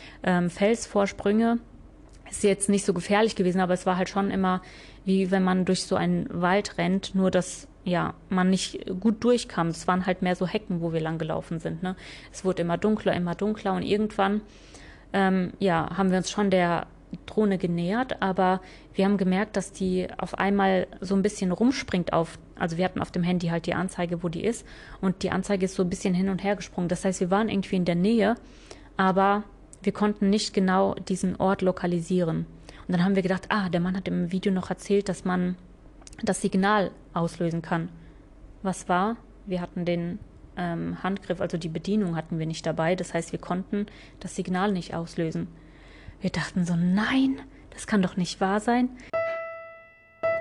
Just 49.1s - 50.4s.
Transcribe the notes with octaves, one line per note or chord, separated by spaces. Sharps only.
E5
E5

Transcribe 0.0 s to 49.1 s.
ähm, Felsvorsprünge. Ist jetzt nicht so gefährlich gewesen, aber es war halt schon immer wie wenn man durch so einen Wald rennt, nur dass ja, man nicht gut durchkam. Es waren halt mehr so Hecken, wo wir lang gelaufen sind. Ne? Es wurde immer dunkler, immer dunkler und irgendwann ähm, ja, haben wir uns schon der Drohne genähert, aber wir haben gemerkt, dass die auf einmal so ein bisschen rumspringt auf, also wir hatten auf dem Handy halt die Anzeige, wo die ist und die Anzeige ist so ein bisschen hin und her gesprungen. Das heißt, wir waren irgendwie in der Nähe, aber wir konnten nicht genau diesen Ort lokalisieren. Und dann haben wir gedacht, ah, der Mann hat im Video noch erzählt, dass man das Signal auslösen kann. Was war? Wir hatten den ähm, Handgriff, also die Bedienung hatten wir nicht dabei. Das heißt, wir konnten das Signal nicht auslösen. Wir dachten so, nein, das kann doch nicht wahr sein.